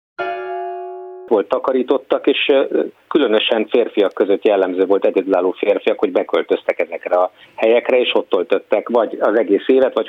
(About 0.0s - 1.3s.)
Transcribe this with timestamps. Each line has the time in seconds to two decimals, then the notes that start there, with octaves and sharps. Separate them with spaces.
0.18 F#4 D5 F5 G#5 F6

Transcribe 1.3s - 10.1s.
volt, takarítottak, és különösen férfiak között jellemző volt egyedülálló férfiak, hogy beköltöztek ezekre a helyekre, és ott töltöttek vagy az egész évet, vagy